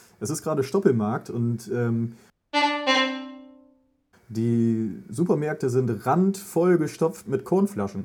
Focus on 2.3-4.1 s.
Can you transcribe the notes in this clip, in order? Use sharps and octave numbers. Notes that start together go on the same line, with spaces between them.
D4
C4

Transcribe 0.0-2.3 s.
es ist gerade Stoppelmarkt und ähm,